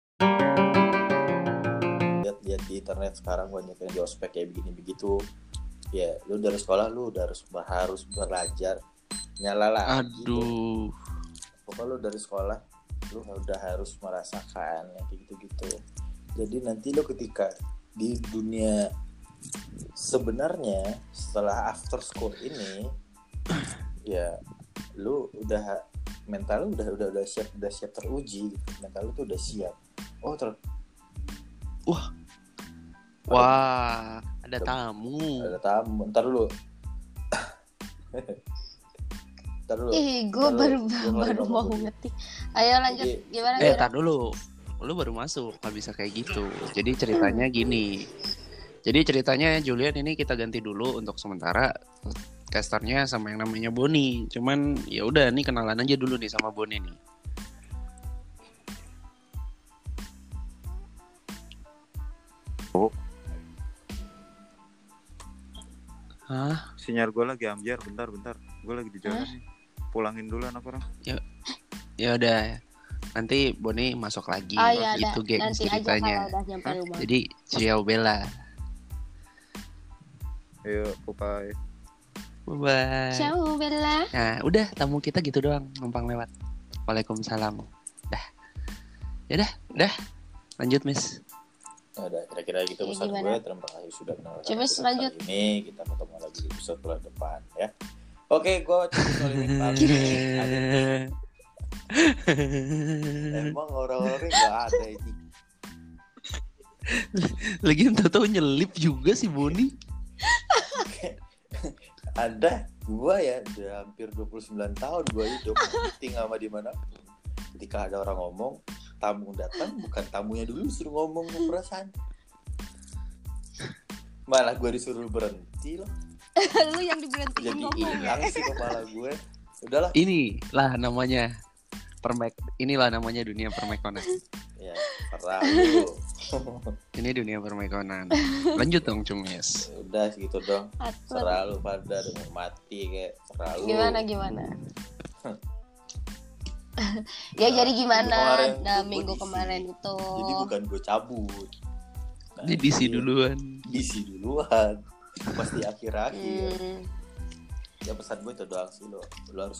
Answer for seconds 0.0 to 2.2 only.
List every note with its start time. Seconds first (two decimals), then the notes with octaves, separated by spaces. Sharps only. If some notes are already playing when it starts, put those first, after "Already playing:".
0.20 G3 A#3
0.39 C#3
0.57 G3
0.74 G3 E4
0.93 G3 G4
1.10 C#3 G4
1.28 F3
1.46 A#2
1.64 A#2
1.82 F3
2.00 F3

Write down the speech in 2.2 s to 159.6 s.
lihat lihat di internet sekarang banyak yang di ospek kayak begini begitu. Ya lu dari sekolah lu udah harus harus belajar. Nyala lah Aduh. pokoknya lu dari sekolah lu udah harus merasakan yang kayak gitu-gitu jadi nanti lu ketika di dunia sebenarnya setelah after school ini ya lu udah mental lu udah udah udah siap udah siap teruji gitu. mental lu tuh udah siap oh ter Wah, ada tamu. ada tamu ntar dulu ntar dulu Ih, gue baru baru mau dulu. ngetik. Ayo lanjut. Jadi- Gimana Eh, tar dulu. Lu baru masuk, nggak bisa kayak gitu. Jadi ceritanya gini. Jadi ceritanya Julian ini kita ganti dulu untuk sementara casternya sama yang namanya Boni. Cuman ya udah nih kenalan aja dulu nih sama Boni nih. Hah? Sinyal gue lagi ambiar, bentar, bentar. Gue lagi di jalan nih. Pulangin dulu anak orang. Ya udah. Nanti Boni masuk lagi. Oh iya, gitu geng Nanti aja ceritanya. kalau udah nyampe rumah. Jadi ciao Bella. Ayo, Pupai. Bye. Ciao Bella. Nah, udah tamu kita gitu doang, numpang lewat. Waalaikumsalam. Dah. Ya dah, dah. Lanjut, Miss. Nah, udah kira-kira gitu Ya, pesan gue terima kasih sudah menonton Coba lanjut. ini kita ketemu lagi di episode bulan depan ya oke gue ini emang orang-orang nggak ada ini Lagi tahu nyelip juga si Boni. ada. Gue ya udah hampir 29 tahun gue hidup. Meeting sama di mana ketika ada orang ngomong tamu datang bukan tamunya dulu suruh ngomong perasaan. Malah gue disuruh berhenti loh Lu yang diberhentiin jadi hilang sih kepala gue udahlah Ini lah namanya permek. Inilah namanya dunia permekonan. ya terlalu Ini dunia permekonan. Lanjut dong, Cumis. udah segitu dong Atur. selalu pada dengan mati kayak selalu Gimana gimana? ya jadi gimana Kemarin nah, minggu diisi. kemarin itu jadi bukan gue cabut Nah, diisi iya, duluan. diisi duluan pasti akhir-akhir Hmm, ya pesan gue itu doang sih lo lo harus